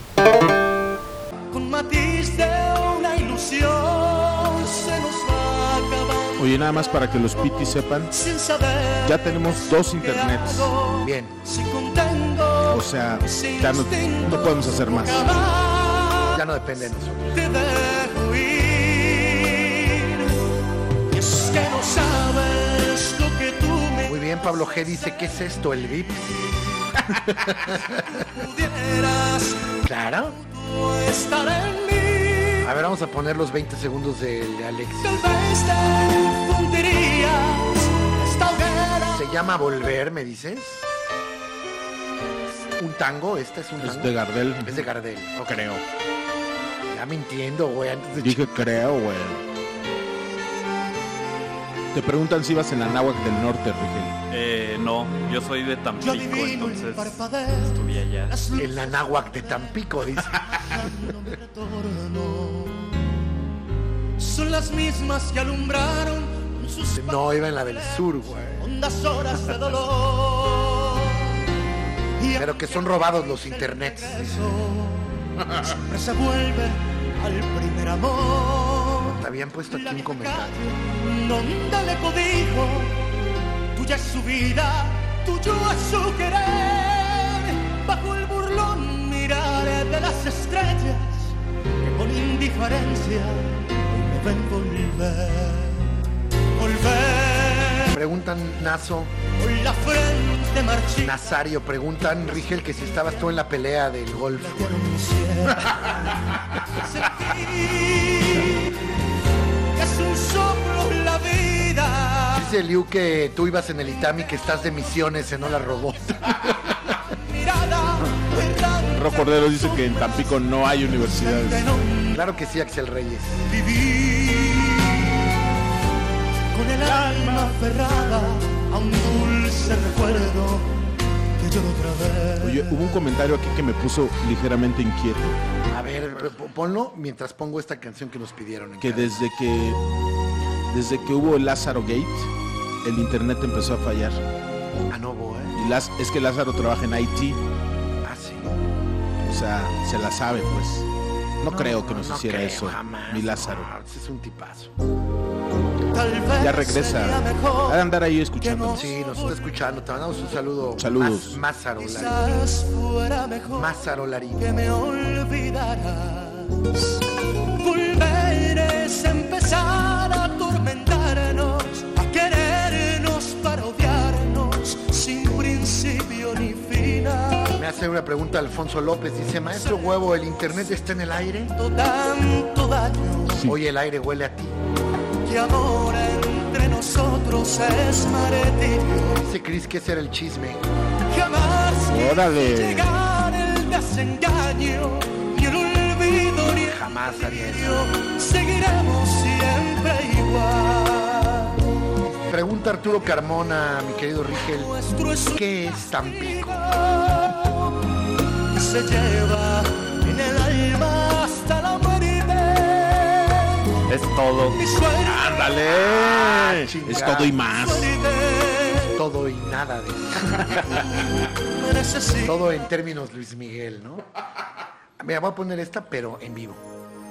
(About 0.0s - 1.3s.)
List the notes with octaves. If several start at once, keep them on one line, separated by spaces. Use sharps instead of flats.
G3
A3
A#3
E3
G3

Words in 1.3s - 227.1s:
con matiz de una ilusión se nos va Oye, nada más para que los pitis sepan, sin saber ya tenemos dos internets. Bien. O sea, ya no, podemos hacer más. Ya no depende de nosotros. Muy bien, Pablo G dice, ¿qué es esto? ¿El VIP? Claro. estar en mí A ver, vamos a poner los 20 segundos de, de Alex. Se llama Volver, me dices. ¿Un tango? ¿Este es un tango? Es de Gardel. Es de Gardel. Creo. Ya mintiendo, güey, antes de Dije creo, güey. Te preguntan si ibas en la náhuac del norte, Rigel. Eh, no, yo soy de Tampico, el entonces estuve allá. Las luces En la náhuac de Tampico, dice. las mismas que alumbraron con sus No, iba en la del sur, güey. hondas horas de dolor Y Pero que son robados los internets. siempre se vuelve al primer amor Te habían puesto aquí un comentario. donde le codijo tuya es su vida tuyo es su querer bajo el burlón mirar de las estrellas que con indiferencia volver. Volver. Preguntan Nazo, con la frente marchita. Nazario, preguntan Rigel que si estabas tú en la pelea del golf. Sentí que la vida. Dice Liu que tú ibas en el Itami, que estás de misiones en Hola Robot. mirada Ro Cordero dice que en Tampico no hay de universidades. Claro que sí, Axel Reyes. vivir con el alma aferrada a un dulce recuerdo que yo otra vez Oye, hubo un comentario aquí que me puso ligeramente inquieto. A ver, ponlo mientras pongo esta canción que nos pidieron. en Que desde que desde que hubo el Lázaro Gate, el internet empezó a fallar. Ah, no, bo, ¿eh? Y es que Lázaro trabaja en IT, Ah, sí. o sea, se la sabe, pues. No, creo que nos no hiciera creo, eso, jamás, mi Lázaro. es un tipazo. Tal vez Ya regresa. Ha de andar ahí escuchando. Sí, nos está escuchando. Te mandamos un saludo. Saludos. Más, Mázaro Larín. Que me olvidaras. Volver es empezar Me hace una pregunta Alfonso López. Dice, maestro huevo, ¿el internet está en el aire? Tanto daño, Oye, el aire huele a ti. que amor entre nosotros es martirio. Dice Chris que ese era el chisme. Jamás Órale. llegar el desengaño, ni el olvido, ni el Jamás haría eso. odio. Seguiremos siempre igual. Pregunta Arturo Carmona, mi querido Rigel. Es ¿Qué es Tampico? Se lleva en el alma hasta la muerte. Es todo. ¡Ándale! chingada. es todo y más. Ah, Todo y nada de me. Todo en términos Luis Miguel, ¿no? Mira, voy a poner esta, pero en vivo.